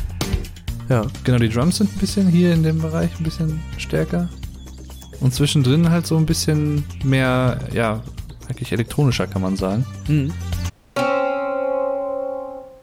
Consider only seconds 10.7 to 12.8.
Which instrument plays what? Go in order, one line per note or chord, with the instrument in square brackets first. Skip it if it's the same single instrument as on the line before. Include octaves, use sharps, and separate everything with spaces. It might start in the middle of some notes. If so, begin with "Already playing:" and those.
[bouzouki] C4 C#4